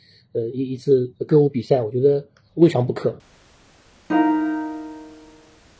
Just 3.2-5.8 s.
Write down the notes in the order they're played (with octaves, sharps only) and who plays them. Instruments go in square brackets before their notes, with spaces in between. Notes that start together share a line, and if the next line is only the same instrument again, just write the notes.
[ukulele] D#4 E4 A#4 F5